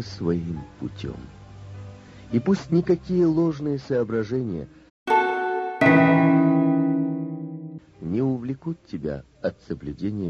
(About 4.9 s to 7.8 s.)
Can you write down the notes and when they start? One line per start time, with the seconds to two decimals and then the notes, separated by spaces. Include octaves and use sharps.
5.07 F#4 A4
5.81 D#3 E3 C#4 E5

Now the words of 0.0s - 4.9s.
своим путем. И пусть никакие ложные соображения